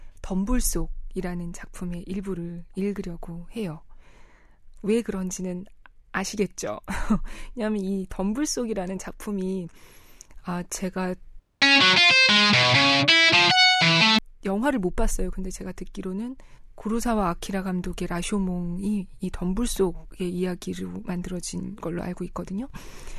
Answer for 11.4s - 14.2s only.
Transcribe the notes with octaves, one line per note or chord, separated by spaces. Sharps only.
C#4
F#3
F4
C5
G#3
B2
C#3
E4
F3
F#5
E3
A3